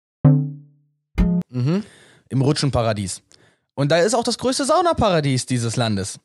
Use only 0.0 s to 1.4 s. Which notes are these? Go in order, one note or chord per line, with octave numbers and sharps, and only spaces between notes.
D3 C4
F3 G#3